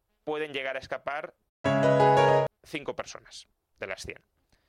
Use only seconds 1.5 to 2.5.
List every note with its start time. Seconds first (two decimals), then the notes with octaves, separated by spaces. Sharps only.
1.64 C#3 G#3 C#5 E5
1.83 B4 D#5
2.00 G#4 B4
2.17 A#4 C#5
2.28 D#5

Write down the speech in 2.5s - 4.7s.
5 personas de las 100.